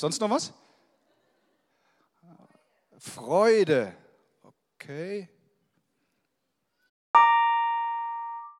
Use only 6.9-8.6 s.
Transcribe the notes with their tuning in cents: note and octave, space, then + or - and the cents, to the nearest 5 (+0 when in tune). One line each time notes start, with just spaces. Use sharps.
A#5 -5 D6 +5